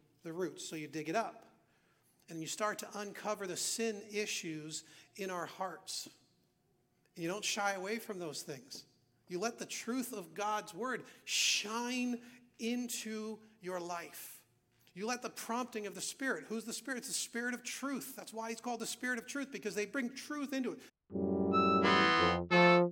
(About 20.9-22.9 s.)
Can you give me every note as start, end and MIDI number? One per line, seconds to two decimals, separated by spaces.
21.13 22.09 42
21.13 22.09 45
21.13 22.09 55
21.53 21.78 88
21.84 22.32 52
21.84 22.32 59
21.84 22.32 84
22.19 22.40 41
22.52 22.84 53
22.52 22.75 57
22.52 22.75 69
22.52 22.75 88